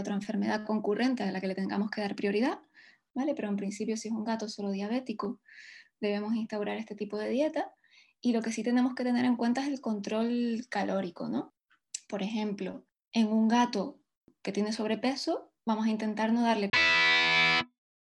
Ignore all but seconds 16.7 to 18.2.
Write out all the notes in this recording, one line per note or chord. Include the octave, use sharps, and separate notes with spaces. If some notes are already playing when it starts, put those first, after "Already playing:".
B3 E4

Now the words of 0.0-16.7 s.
otra enfermedad concurrente a la que le tengamos que dar prioridad, ¿vale? Pero en principio, si es un gato solo diabético, debemos instaurar este tipo de dieta. y lo que sí tenemos que tener en cuenta es el control calórico, ¿no? Por ejemplo, en un gato que tiene sobrepeso, vamos a intentar no darle